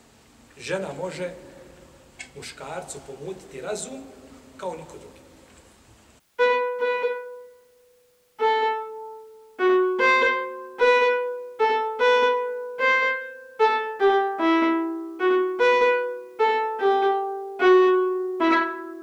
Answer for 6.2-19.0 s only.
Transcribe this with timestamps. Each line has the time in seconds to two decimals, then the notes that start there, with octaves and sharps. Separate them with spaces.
6.39 B4
6.80 B4
8.39 A4
9.59 F#4
9.99 C5
10.79 B4
11.59 A4
12.00 B4
12.80 C5
13.60 A4
14.00 G4
14.39 E4
15.20 F#4
15.59 B4
16.39 A4
16.80 G4
17.60 F#4
18.40 E4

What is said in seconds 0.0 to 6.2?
žena može muškarcu pomutiti razum kao niko drugi.